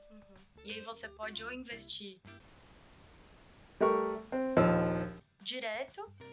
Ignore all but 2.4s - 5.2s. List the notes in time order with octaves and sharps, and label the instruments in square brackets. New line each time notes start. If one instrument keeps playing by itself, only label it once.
[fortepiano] G3 A3 A#4 C#6
C4
A#1 D#2 F3 D#4 E6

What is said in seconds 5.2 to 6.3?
direto